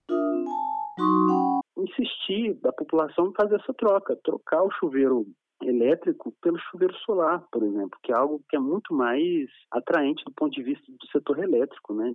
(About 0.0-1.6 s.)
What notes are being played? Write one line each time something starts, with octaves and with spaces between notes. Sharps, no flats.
D4 F4 A#4 E5 D#6
C4
G#5 A5
F#3 D#4 F#4 C6 C#6 D#6
C#4 F#5 G5 B5